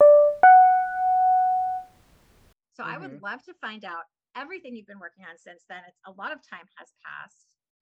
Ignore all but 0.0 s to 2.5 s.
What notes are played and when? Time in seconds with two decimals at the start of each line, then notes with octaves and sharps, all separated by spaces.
0.01 D5
0.43 F#5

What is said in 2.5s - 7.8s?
So mm-hmm. I would mm-hmm. love to find out everything you've been working on since then. It's a lot of time has passed.